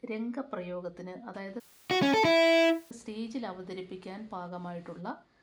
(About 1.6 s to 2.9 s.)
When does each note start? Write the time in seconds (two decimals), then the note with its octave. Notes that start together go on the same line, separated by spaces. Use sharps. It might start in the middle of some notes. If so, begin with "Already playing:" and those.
1.91 F#4
2.02 C#4
2.13 A4
2.25 E4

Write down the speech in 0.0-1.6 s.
രംഗപ്രയോഗത്തിന് അതായത്